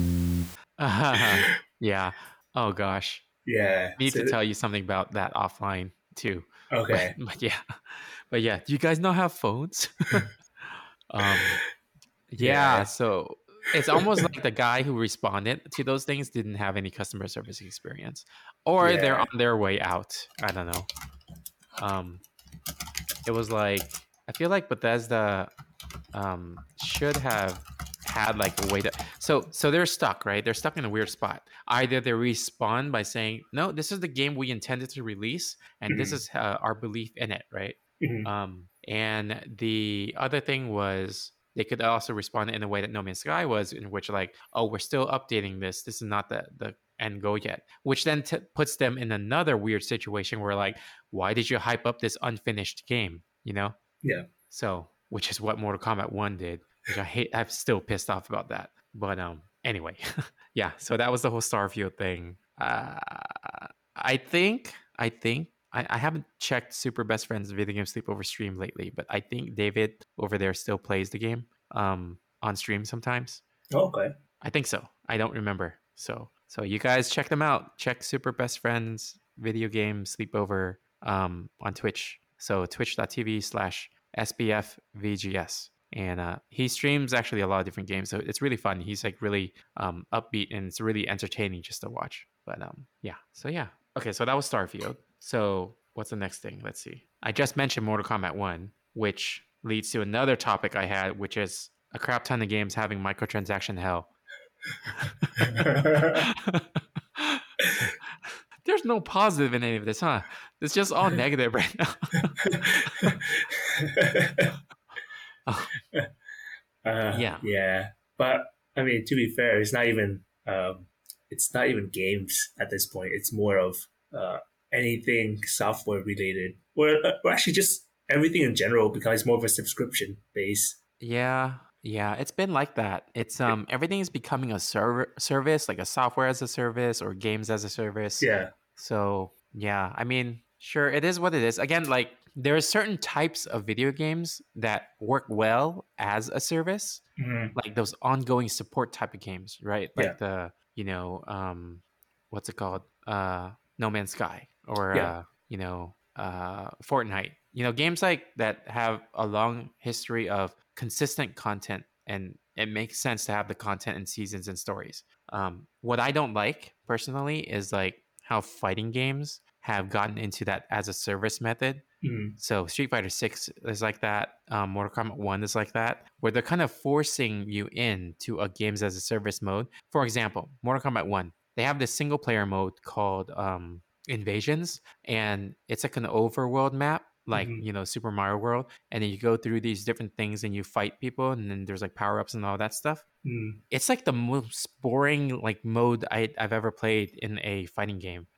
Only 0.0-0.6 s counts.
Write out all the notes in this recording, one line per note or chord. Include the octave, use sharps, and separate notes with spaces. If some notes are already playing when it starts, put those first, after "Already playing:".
Already playing: F2